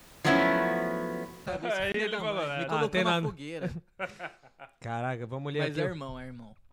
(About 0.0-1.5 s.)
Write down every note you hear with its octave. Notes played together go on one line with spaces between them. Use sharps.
F3 F#3 A3 B3 C#4 E4